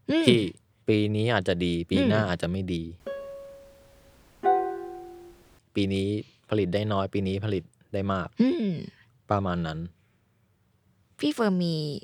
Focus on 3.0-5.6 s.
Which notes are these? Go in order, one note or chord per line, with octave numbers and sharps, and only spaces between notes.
C#5
F4 G4 B4 F#5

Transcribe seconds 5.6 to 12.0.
ปีนี้ผลิตได้น้อย ปีนี้ผลิตได้มากอืมประมาณนั้นพี่เฟิร์มมี